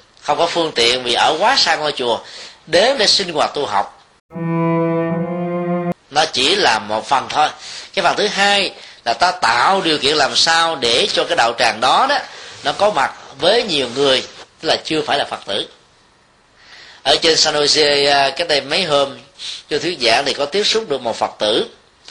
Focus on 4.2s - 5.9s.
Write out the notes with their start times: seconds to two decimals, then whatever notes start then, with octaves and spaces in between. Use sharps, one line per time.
4.35 E3
5.17 F3